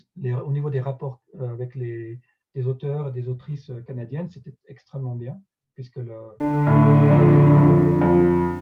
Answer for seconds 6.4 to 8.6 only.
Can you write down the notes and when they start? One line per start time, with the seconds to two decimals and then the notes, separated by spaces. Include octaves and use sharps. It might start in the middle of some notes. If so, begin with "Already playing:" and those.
Already playing: D3 D4
6.67 A2
7.11 F2
7.57 F2
8.01 F2